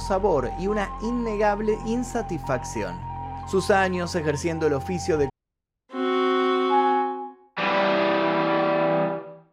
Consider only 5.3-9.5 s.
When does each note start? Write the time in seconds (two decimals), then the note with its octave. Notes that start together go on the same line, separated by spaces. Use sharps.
5.93 C4 F#4
6.71 G#5
7.58 E3 G3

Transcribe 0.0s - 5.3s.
sabor y una innegable insatisfacción. Sus años ejerciendo el oficio de